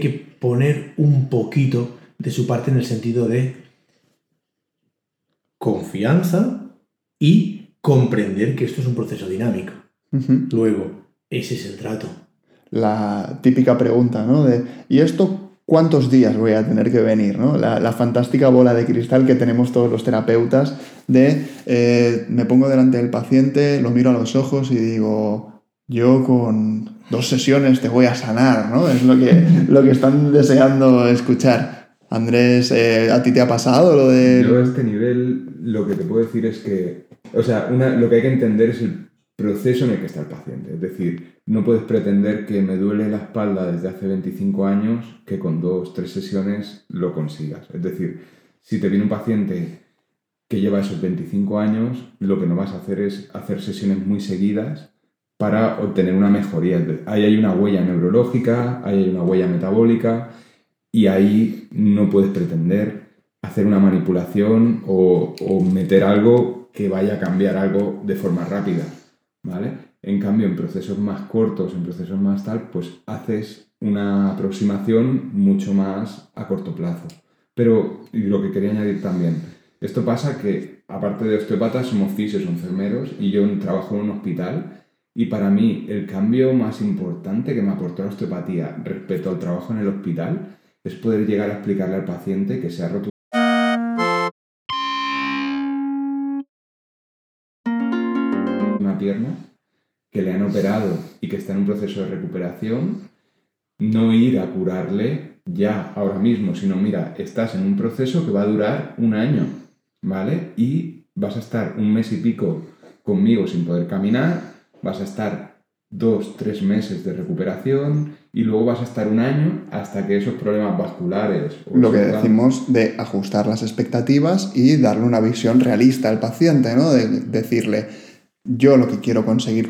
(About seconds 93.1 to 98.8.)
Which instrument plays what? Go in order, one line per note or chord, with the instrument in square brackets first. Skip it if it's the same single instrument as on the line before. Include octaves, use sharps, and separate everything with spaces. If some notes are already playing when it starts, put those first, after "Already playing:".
[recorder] A#3 [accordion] D#5 F#5
[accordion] F3 A4 C6
[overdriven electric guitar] C#4 C6
[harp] A#3
C#4
F4
C#4
G2
C5
G#3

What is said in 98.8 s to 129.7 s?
una pierna, que le han operado y que está en un proceso de recuperación, no ir a curarle ya, ahora mismo, sino mira, estás en un proceso que va a durar un año, ¿vale? Y vas a estar un mes y pico conmigo sin poder caminar, vas a estar dos, tres meses de recuperación y luego vas a estar un año hasta que esos problemas vasculares... o lo que decimos de ajustar las expectativas y darle una visión realista al paciente, ¿no? De decirle, yo lo que quiero conseguir